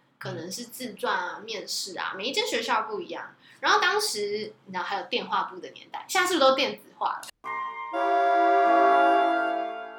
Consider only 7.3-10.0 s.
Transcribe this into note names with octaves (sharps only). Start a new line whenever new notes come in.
A#5 C6 D6
E4 G4 C#5 F5
A3 C#4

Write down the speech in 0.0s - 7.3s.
可能是自传啊、面试啊，每一间学校不一样。然后当时你知道还有电话簿的年代，现在是不是都电子化了？